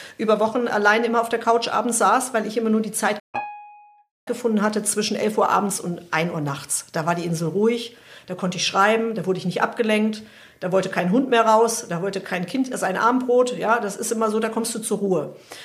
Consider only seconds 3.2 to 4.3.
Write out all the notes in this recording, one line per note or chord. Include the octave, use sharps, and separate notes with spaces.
G#5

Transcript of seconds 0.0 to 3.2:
über Wochen allein immer auf der Couch abends saß, weil ich immer nur die Zeit